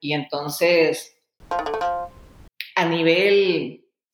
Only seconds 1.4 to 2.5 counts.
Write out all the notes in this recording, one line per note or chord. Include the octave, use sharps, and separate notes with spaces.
F3
D#3
D3
A3
F3